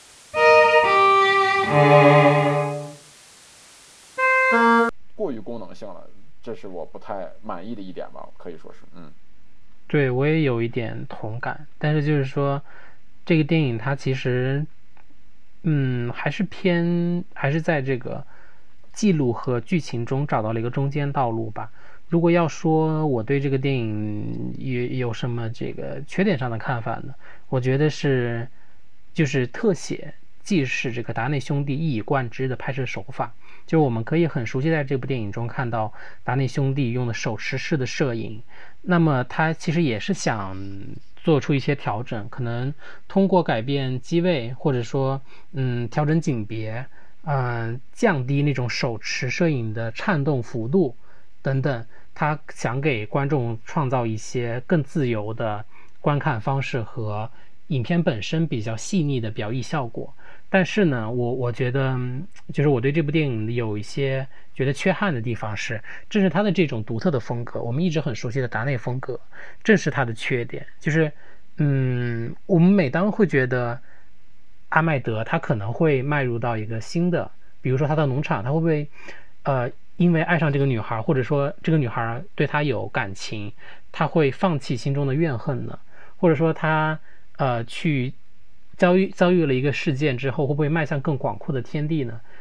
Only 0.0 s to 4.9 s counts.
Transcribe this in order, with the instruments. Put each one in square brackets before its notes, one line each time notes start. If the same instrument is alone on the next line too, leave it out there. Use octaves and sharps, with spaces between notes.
[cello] A#4 D#5
G4
D3 G#4
[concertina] C5
A#3